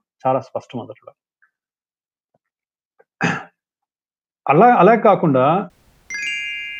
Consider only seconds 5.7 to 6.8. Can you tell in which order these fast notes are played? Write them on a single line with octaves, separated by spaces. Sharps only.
C7 G#6 D#7 D7 F7